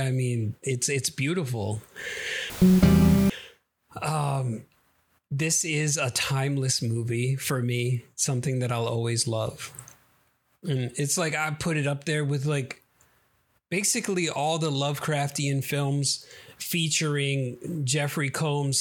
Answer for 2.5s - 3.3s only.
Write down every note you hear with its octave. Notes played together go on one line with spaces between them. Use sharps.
F#3
E2 C3 G3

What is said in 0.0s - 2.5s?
I mean, it's it's beautiful.